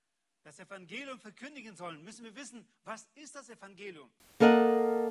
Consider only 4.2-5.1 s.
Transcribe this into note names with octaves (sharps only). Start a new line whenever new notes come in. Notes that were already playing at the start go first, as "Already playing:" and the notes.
A#3 A4 A#4 D#5 F#5